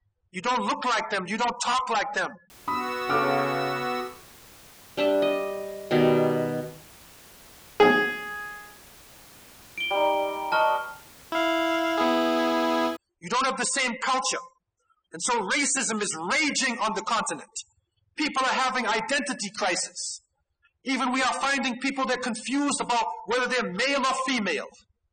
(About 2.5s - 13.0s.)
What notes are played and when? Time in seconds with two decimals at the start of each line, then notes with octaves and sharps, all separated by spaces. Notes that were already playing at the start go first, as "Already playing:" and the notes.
2.68 B3 F#4 B5 D#6 E6
3.10 C#3 A4 D6 F6
4.97 G3 D4 E5
5.22 D#5
5.91 B2 D#3 G3
7.80 G#4
9.78 D7 G7
9.91 G3 D#4
10.52 B4 D#5 A5 C#6 F6 G7
11.32 E4 F5
11.98 B3 E4 G#4